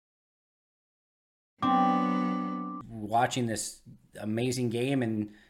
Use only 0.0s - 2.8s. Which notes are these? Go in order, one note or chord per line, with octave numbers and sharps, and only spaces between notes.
F#3 B3 C4 D4 D6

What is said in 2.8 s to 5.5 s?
watching this amazing game and